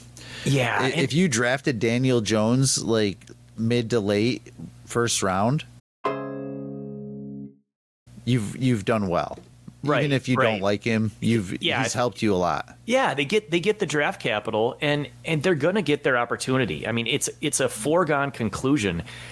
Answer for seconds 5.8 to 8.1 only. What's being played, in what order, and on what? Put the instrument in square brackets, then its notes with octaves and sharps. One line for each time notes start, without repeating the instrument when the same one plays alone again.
[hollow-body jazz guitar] C#2 C#3 G#4 C5 E5 C6